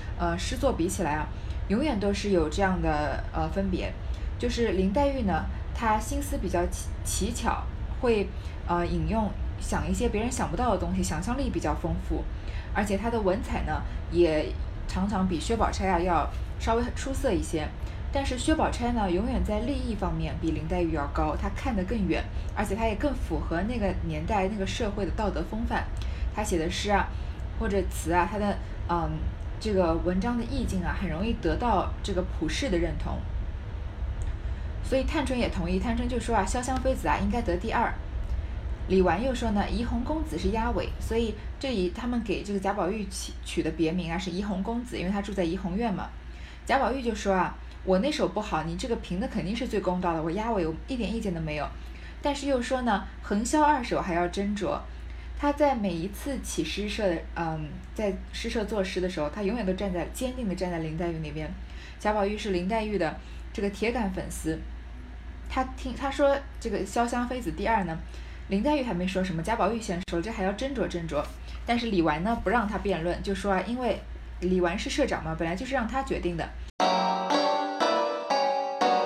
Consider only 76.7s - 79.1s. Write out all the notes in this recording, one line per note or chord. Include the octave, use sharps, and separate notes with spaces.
F#3 A#3 E4 G4
D4 G4 C#5
A#3 E4 B4 D5
C#4 G4 C#5
G3 B3 F#4 A#4 C#5